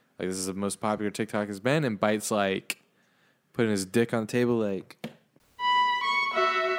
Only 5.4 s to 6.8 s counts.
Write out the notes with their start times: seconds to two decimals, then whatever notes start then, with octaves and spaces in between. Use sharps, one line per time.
5.61 B5
6.04 C#6
6.34 F#4 E5